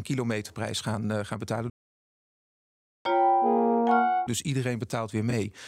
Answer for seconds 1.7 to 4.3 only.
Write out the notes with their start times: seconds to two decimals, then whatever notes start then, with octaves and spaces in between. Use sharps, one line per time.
3.05 F4 C#5 G5 A#5 B5
3.44 A#3 G#4
3.87 F#5 G#5 C#6 F6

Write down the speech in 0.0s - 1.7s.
kilometerprijs gaan, uh, gaan betalen.